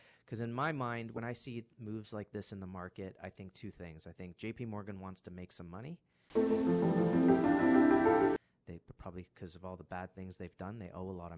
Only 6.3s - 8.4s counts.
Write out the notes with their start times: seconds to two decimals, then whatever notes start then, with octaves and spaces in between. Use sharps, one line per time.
6.35 A3 C4
6.50 A3 C4
6.67 F3
6.82 E3 G3
6.97 F3
7.13 C4 E4
7.28 E4 G4
7.44 D4 F4
7.59 C4 E4
7.74 E4 G4
7.91 E4 G4
8.05 F4 A4
8.21 G4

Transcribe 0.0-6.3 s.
Cuz in my mind when I see moves like this in the market, I think two things. I think JP Morgan wants to make some money.